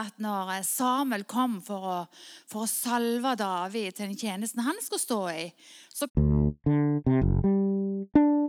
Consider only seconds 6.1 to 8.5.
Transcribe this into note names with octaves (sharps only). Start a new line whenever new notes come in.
D2
D3
C3
F#1
G3
D4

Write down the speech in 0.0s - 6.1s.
at når Samuel kom for å, for å salve David til den tjenesten han skulle stå i, så